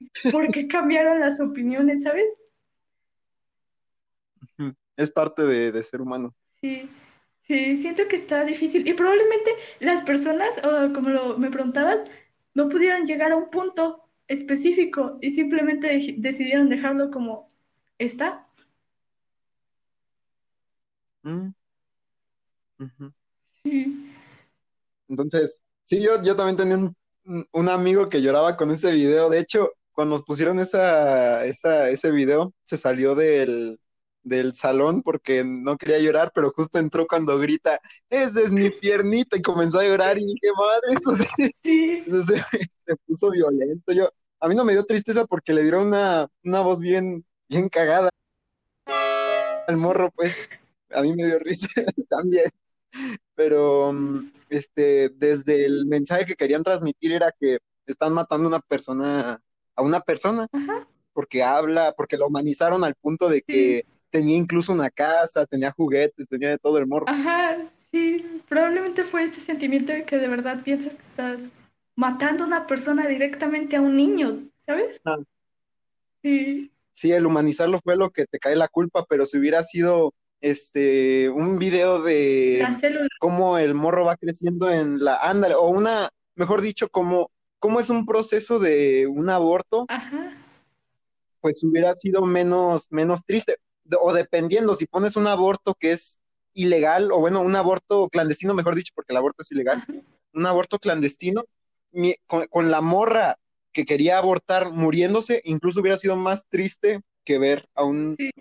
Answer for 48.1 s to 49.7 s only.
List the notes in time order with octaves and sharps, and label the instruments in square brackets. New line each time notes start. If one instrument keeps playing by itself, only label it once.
[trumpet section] C#4 E5 [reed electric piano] G#4 D6
[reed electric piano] D#5